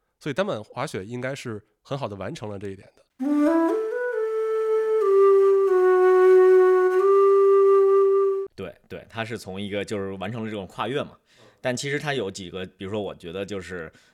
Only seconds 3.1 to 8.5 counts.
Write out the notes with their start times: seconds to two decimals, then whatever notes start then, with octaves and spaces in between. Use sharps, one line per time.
3.20 C4
3.25 D4
3.47 E4
3.69 A4
3.92 B4
4.13 A4
5.02 G4
5.68 F#4
6.91 F#4
7.00 G4